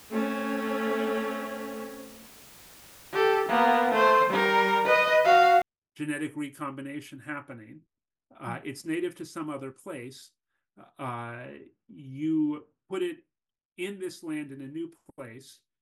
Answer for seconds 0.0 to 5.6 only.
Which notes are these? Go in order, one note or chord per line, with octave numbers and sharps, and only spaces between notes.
A3 C4 C#4
G4 A4
A#3 B3
A3 C5
G3 A#4
B4 D#5
F#4 F5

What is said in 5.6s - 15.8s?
genetic recombination happening. Uh, it's native to some other place. Uh, you put it in this land in a new place.